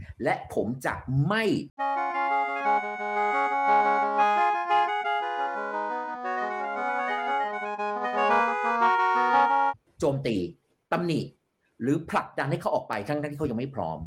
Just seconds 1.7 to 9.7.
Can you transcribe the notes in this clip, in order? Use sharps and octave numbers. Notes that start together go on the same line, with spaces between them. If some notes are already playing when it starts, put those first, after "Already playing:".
C#4 D#5
F4 F#5
C#4 F5
G#4
C#4
G#5
G#3 F#5
G#3
G#3
G#4
C#4
C#4
G#3
C#4
G#3
G#4 G#5
F4
F4
G#4 G#5
G#4 F#5
G#4 F5
F4 B4
C#4
G#3
D#4
B3
B3
F#4 C#5
G#3 D#5
F#5
C#4 F5
B3 F#5
B3 B4
C#5
G#4 D#5
F5
C#4 F#5
G#3 D#5
F#5
G#3 G#5
G#3 G#5
B3
D#5
G#3 C#5
A#3 B4
G#4
A#3
F#4 A#4
F#4
B3
C#4
C#4